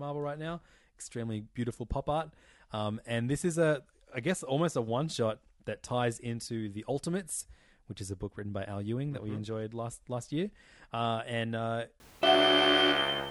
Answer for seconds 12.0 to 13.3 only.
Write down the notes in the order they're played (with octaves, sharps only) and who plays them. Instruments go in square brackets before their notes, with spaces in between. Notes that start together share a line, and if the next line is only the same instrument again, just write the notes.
[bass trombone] C#2 [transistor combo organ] D4 F#4 [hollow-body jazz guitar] E5 F#5 [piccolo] G7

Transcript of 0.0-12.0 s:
Marvel right now. Extremely beautiful pop art, um, and this is a, I guess, almost a one shot that ties into the Ultimates, which is a book written by Al Ewing that we enjoyed last last year, uh, and.